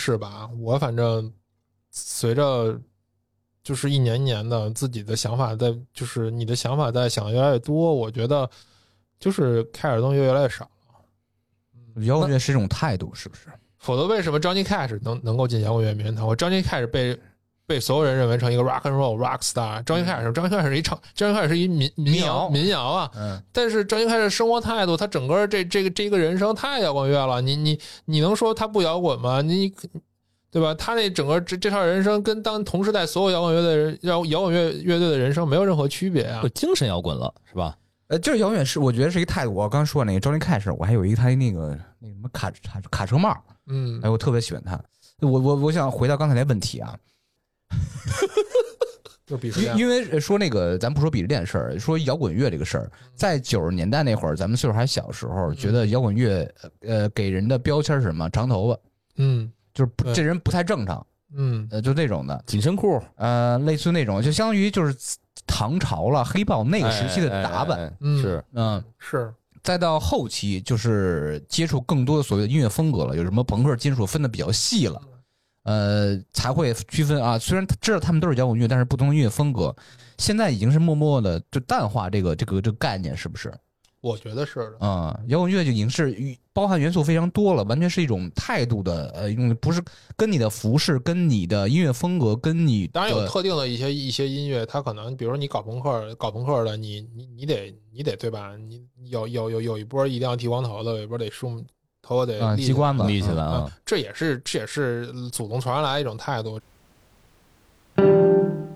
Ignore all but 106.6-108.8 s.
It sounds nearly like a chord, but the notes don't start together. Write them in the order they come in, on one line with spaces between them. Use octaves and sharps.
G3 D4 D#3 F3